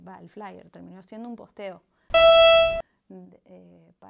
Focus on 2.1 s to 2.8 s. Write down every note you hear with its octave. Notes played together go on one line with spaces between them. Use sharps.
E5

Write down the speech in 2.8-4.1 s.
eh,